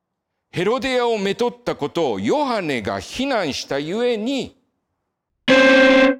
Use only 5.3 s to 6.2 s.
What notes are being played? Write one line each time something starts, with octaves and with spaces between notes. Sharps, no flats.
C4 C#4 C5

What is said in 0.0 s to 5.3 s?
ヘロデアをめとったことをヨハネが非難したゆえに、